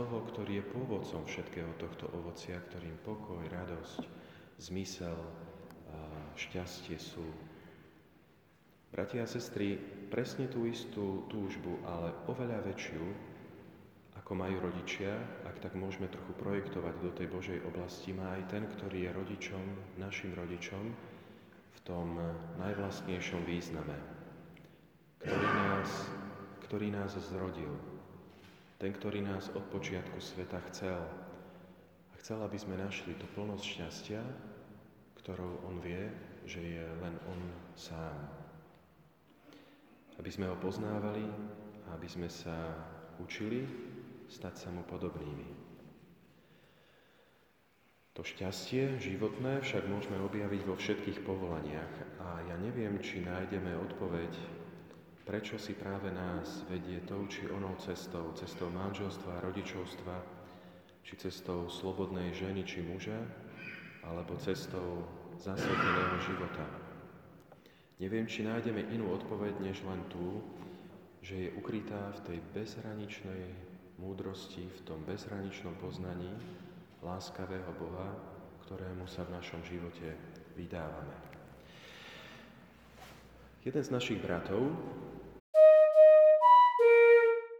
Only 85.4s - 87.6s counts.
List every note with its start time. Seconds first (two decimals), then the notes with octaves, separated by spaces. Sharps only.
85.54 D#5
85.93 D#5
86.41 B5
86.79 A#4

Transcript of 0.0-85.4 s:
toho, ktorý je pôvodcom všetkého tohto ovocia, ktorým pokoj, radosť, zmysel, šťastie sú Bratia a sestry, presne tú istú túžbu, ale oveľa väčšiu, ako majú rodičia, ak tak môžeme trochu projektovať do tej Božej oblasti, má aj ten, ktorý je rodičom, našim rodičom, v tom najvlastnejšom význame, ktorý nás, ktorý nás zrodil, ten, ktorý nás od počiatku sveta chcel. A chcel, aby sme našli tú plnosť šťastia, ktorou on vie, že je len on sám aby sme ho poznávali a aby sme sa učili stať sa mu podobnými. To šťastie životné však môžeme objaviť vo všetkých povolaniach a ja neviem, či nájdeme odpoveď, prečo si práve nás vedie tou či onou cestou, cestou manželstva, rodičovstva, či cestou slobodnej ženy či muža, alebo cestou zasveteného života. Neviem, či nájdeme inú odpoveď, než len tú, že je ukrytá v tej bezhraničnej múdrosti, v tom bezhraničnom poznaní láskavého Boha, ktorému sa v našom živote vydávame. Jeden z našich bratov